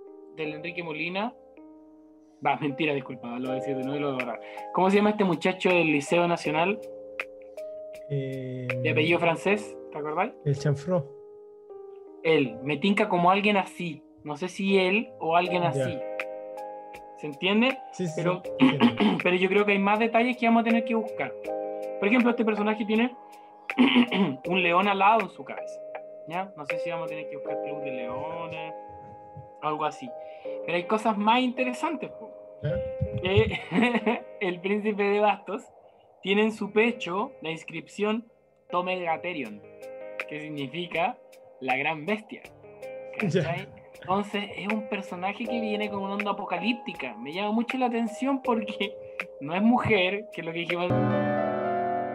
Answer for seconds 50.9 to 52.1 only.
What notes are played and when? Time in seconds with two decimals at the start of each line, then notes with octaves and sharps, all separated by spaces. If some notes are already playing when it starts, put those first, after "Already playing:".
Already playing: B2 G#3 D4 C5
51.10 D5
51.37 E5
51.64 F5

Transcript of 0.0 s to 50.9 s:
del Enrique Molina? Va, mentira, disculpa, lo voy a decir de nuevo y lo voy a borrar. ¿Cómo se llama este muchacho del Liceo Nacional? Eh, de apellido francés, ¿te acordáis? El chanfró él. Me tinca como alguien así. No sé si él o alguien así. ¿Se entiende? Sí, sí, pero, pero yo creo que hay más detalles que vamos a tener que buscar. Por ejemplo, este personaje tiene un león alado en su cabeza. ¿ya? No sé si vamos a tener que buscar club de leones, algo así. Pero hay cosas más interesantes. el príncipe de bastos tiene en su pecho la inscripción Tome Gaterion, que significa la gran bestia. Entonces es un personaje que viene con una onda apocalíptica. Me llama mucho la atención porque no es mujer, que es lo que dijimos